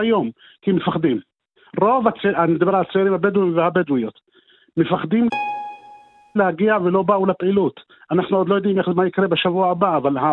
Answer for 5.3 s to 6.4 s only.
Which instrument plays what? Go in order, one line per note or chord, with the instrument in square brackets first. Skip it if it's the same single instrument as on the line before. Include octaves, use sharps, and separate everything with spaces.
[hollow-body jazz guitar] G#5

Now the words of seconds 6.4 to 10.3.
להגיע ולא באו לפעילות. אנחנו עוד לא יודעים איך, מה יקרה בשבוע הבא, אבל